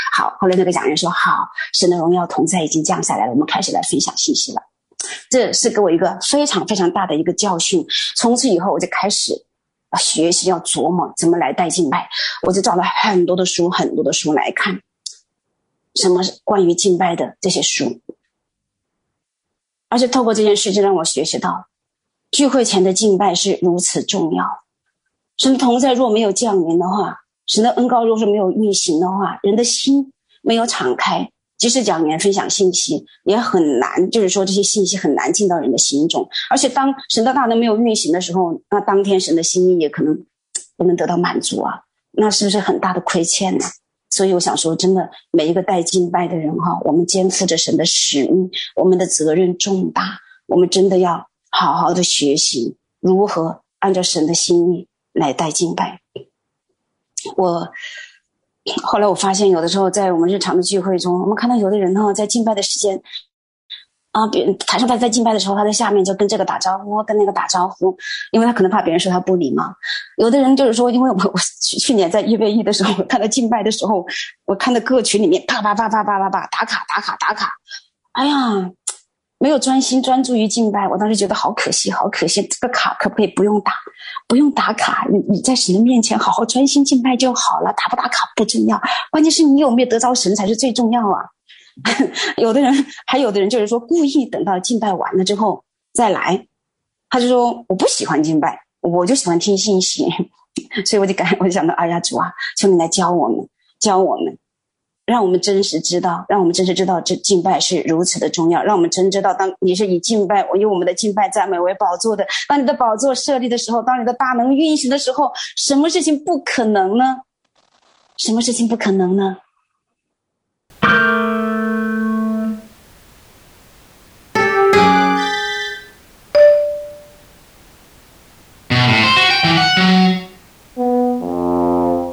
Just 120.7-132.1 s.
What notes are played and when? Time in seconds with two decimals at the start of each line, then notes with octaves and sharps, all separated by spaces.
120.83 A3 A#4 D6 F6 G6
124.35 G4 A4
124.73 F#2 G#4 D6 F#6
125.14 G6 A6 B6
126.35 D5
128.71 B2
128.88 A2
129.04 C5
129.17 F#4
129.31 G5
129.44 E3
129.57 F#5
129.77 F#3
130.78 B3
131.21 F2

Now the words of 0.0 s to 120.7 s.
好，后来那个讲员说：“好，神的荣耀同在已经降下来了，我们开始来分享信息了。”这是给我一个非常非常大的一个教训。从此以后，我就开始啊学习要琢磨怎么来带进来，我就找了很多的书，很多的书来看。什么关于敬拜的这些书，而且透过这件事，就让我学习到，聚会前的敬拜是如此重要。神的同在若没有降临的话，神的恩膏若是没有运行的话，人的心没有敞开，即使讲员分享信息，也很难，就是说这些信息很难进到人的心中。而且当神的大能没有运行的时候，那当天神的心意也可能不能得到满足啊，那是不是很大的亏欠呢？所以我想说，真的，每一个带敬拜的人哈，我们肩负着神的使命，我们的责任重大，我们真的要好好的学习如何按照神的心意来带敬拜。我后来我发现，有的时候在我们日常的聚会中，我们看到有的人哈，在敬拜的时间。啊，别台上他在敬拜的时候，他在下面就跟这个打招呼，跟那个打招呼，因为他可能怕别人说他不礼貌。有的人就是说，因为我我去去年在预备役的时候，看到敬拜的时候，我看到各群里面啪啪啪啪啪啪啪打卡打卡打卡，哎呀，没有专心专注于敬拜，我当时觉得好可惜，好可惜，这个卡可不可以不用打，不用打卡，你你在神的面前好好专心敬拜就好了，打不打卡不重要，关键是你有没有得着神才是最重要啊。有的人，还有的人就是说，故意等到敬拜完了之后再来，他就说我不喜欢敬拜，我就喜欢听信息，所以我就感， 我就想到，哎呀主啊，求你来教我们，教我们，让我们真实知道，让我们真实知道这敬拜是如此的重要，让我们真知道，当你是以敬拜，我以我们的敬拜赞美为宝座的，当你的宝座设立的时候，当你的大能运行的时候，什么事情不可能呢？什么事情不可能呢？